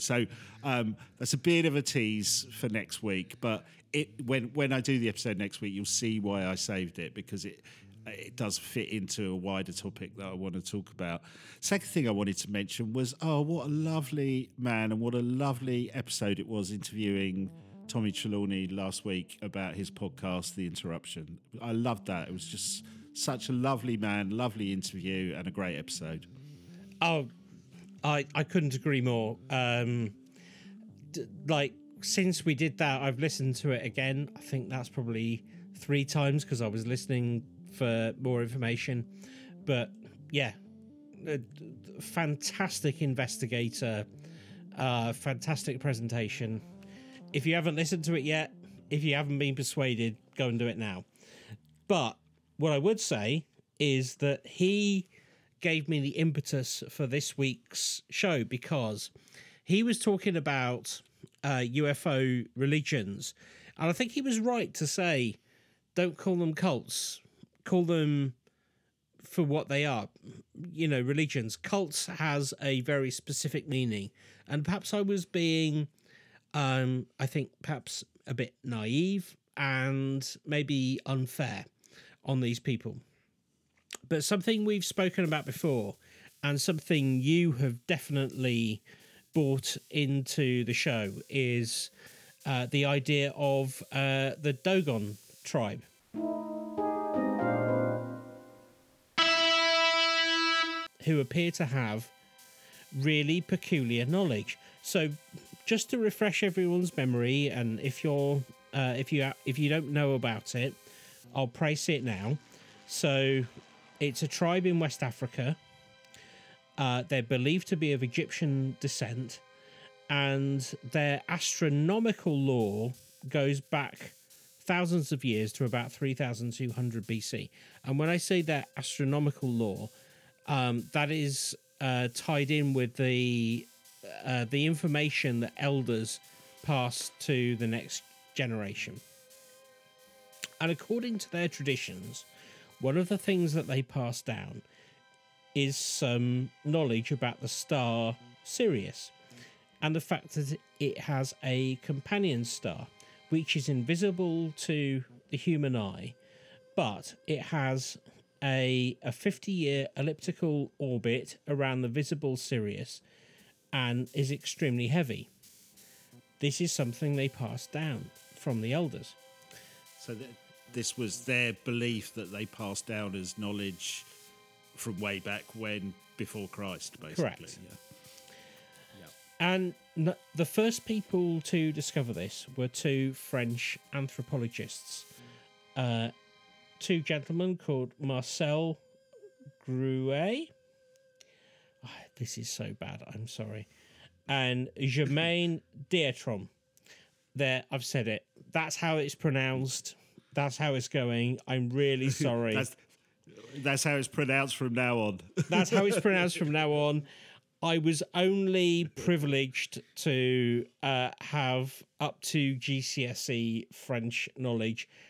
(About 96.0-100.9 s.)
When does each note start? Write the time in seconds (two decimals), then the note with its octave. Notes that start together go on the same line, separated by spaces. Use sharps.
96.14 A3 D#4 E4
96.78 D#4 G4 G#4
97.14 G#3 B3 C4 D#4 D#5
97.39 A#2 D4 F4 G4 C5 F5
97.68 C4 B4
99.19 E4 E5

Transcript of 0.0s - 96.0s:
So um, that's a bit of a tease for next week. But it when when I do the episode next week, you'll see why I saved it because it it does fit into a wider topic that I want to talk about. Second thing I wanted to mention was oh, what a lovely man and what a lovely episode it was interviewing Tommy Trelawney last week about his podcast, The Interruption. I loved that. It was just such a lovely man, lovely interview, and a great episode. Oh, I I couldn't agree more. Um, d- like since we did that, I've listened to it again. I think that's probably three times because I was listening for more information. But yeah, fantastic investigator, uh, fantastic presentation. If you haven't listened to it yet, if you haven't been persuaded, go and do it now. But what I would say is that he gave me the impetus for this week's show because he was talking about uh, UFO religions. And I think he was right to say, don't call them cults, call them for what they are. You know, religions. Cults has a very specific meaning. And perhaps I was being, um, I think, perhaps a bit naive and maybe unfair on these people but something we've spoken about before and something you have definitely brought into the show is uh, the idea of uh, the Dogon tribe,